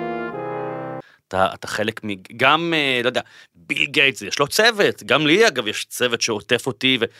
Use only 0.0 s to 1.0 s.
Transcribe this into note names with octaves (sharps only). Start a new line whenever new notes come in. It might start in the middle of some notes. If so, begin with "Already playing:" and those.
Already playing: E2 E3 A#3 F4
C2 C3 E3 G3 C4 G#4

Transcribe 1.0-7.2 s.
אתה, אתה חלק מ... גם, אה, לא יודע, ביל גייטס, יש לו צוות, גם לי אגב יש צוות שעוטף אותי,